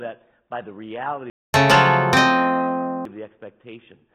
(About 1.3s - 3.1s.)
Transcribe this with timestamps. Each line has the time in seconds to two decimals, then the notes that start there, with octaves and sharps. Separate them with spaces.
1.54 C#3 A3
1.69 F3 F#3 F4 A4
2.13 C4 D#5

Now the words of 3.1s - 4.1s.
of the expectation,